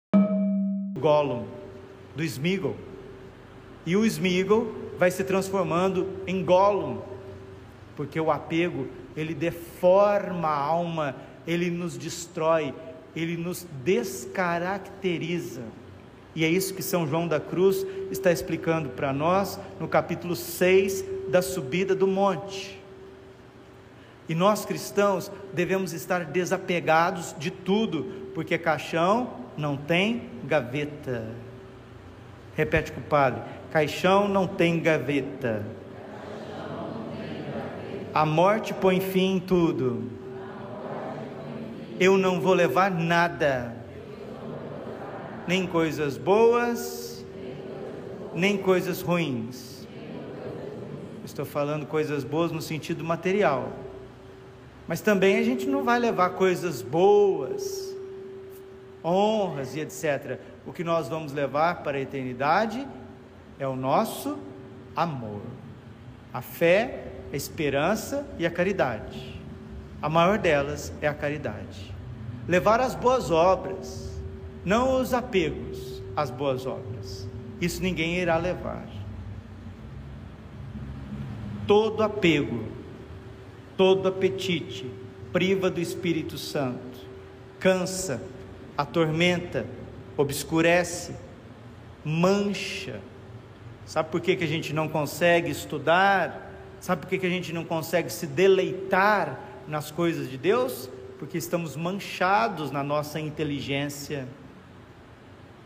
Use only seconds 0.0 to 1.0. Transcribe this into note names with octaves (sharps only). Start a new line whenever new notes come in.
G3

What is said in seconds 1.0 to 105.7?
Gollum, do Smeagol. E o Smeagol vai se transformando em Gollum, porque o apego, ele deforma a alma, ele nos destrói, ele nos descaracteriza. E é isso que São João da Cruz está explicando para nós no capítulo 6 da subida do monte. E nós cristãos devemos estar desapegados de tudo, porque caixão não tem gaveta. Repete com o padre: caixão não tem gaveta. A morte põe fim em tudo. Eu não vou levar nada, nem coisas boas, nem coisas ruins. Estou falando coisas boas no sentido material. Mas também a gente não vai levar coisas boas, honras e etc o que nós vamos levar para a eternidade é o nosso amor, a fé, a esperança e a caridade. A maior delas é a caridade. Levar as boas obras, não os apegos às boas obras. Isso ninguém irá levar. Todo apego, todo apetite priva do Espírito Santo, cansa, atormenta, obscurece, mancha. Sabe por que, que a gente não consegue estudar? Sabe por que, que a gente não consegue se deleitar nas coisas de Deus? Porque estamos manchados na nossa inteligência.